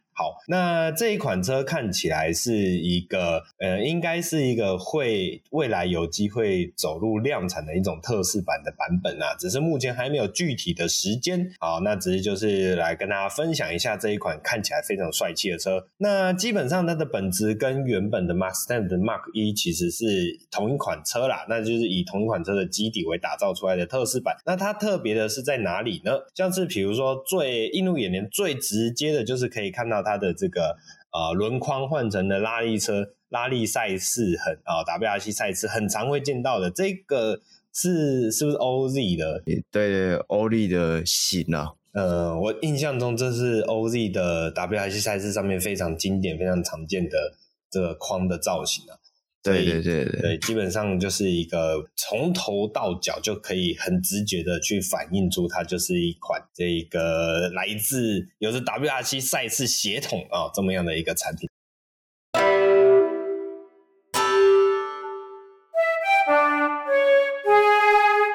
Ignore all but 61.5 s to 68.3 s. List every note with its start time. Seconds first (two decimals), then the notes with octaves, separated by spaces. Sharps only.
62.34 G3 B3 E4
64.14 D4 G4 A4 B4
65.75 E5
66.02 G5
66.27 D4
66.87 C#5
67.45 G#4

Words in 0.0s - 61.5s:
好，那这一款车看起来是一个，呃，应该是一个会未来有机会走入量产的一种特试版的版本啊，只是目前还没有具体的时间。好，那只是就是来跟大家分享一下这一款看起来非常帅气的车。那基本上它的本质跟原本的 Mustang 的 Mark 一其实是 同一款车啦，那就是以同一款车的基底为打造出来的特试版。那它特别的是在哪里呢？像是比如说最映入眼帘、最直接的就是可以看到。它的这个 呃轮框换成的拉力车，拉力赛事很啊、呃、WRC 赛事很常会见到的，这个 是是不是 OZ 的？对对，OZ 的型啊。呃，我印象中这是 OZ 的 WRC 赛事上面非常经典、非常常见的 这个框的造型啊。对对对对，对，基本上就是一个从头到脚就可以很直觉的去反映出它就是一款这个来自有着 WRC 赛事血统啊这么样的一个产品。